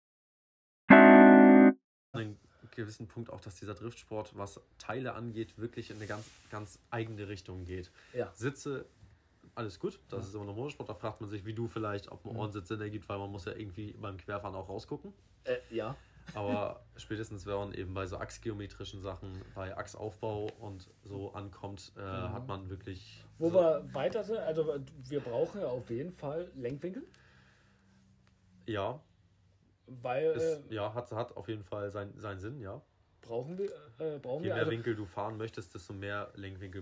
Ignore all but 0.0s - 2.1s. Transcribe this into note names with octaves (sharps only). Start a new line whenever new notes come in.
G#3 C4 D4 D#4 F#4 E5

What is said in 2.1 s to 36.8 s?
einem gewissen Punkt auch, dass dieser Driftsport, was Teile angeht, wirklich in eine ganz, ganz eigene Richtung geht. Ja. Sitze, alles gut, das ist immer noch Motorsport. Da fragt man sich, wie du vielleicht, ob Mhm. ein Ohrensitz Sinn ergibt, weil man muss ja irgendwie beim Querfahren auch rausgucken. Äh, ja. Aber spätestens, wenn man eben bei so achsgeometrischen Sachen, bei Achsaufbau und so ankommt, äh, hat man wirklich. Mhm. Wo so, wir weiter sind, also wir brauchen ja auf jeden Fall Lenkwinkel, Ja, weil ist, äh, ja hat, hat auf jeden Fall sein, seinen Sinn, ja. brauchen wir, äh, brauchen Je wir mehr also, Winkel du fahren möchtest, desto mehr Lenkwinkel